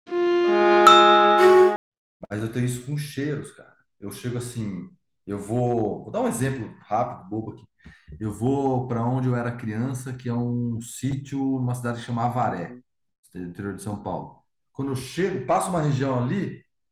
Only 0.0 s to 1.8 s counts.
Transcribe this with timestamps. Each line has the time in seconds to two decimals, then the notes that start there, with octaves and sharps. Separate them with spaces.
0.10 F4
0.49 G#3
0.87 E6
1.40 F#4